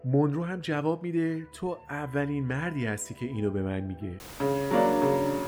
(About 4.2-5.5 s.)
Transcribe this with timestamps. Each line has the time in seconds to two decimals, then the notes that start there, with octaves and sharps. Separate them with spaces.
4.40 C#3
4.71 F#3 A#3 D4
5.02 C#3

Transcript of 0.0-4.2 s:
مونرو هم جواب میده تو اولین مردی هستی که اینو به من میگه.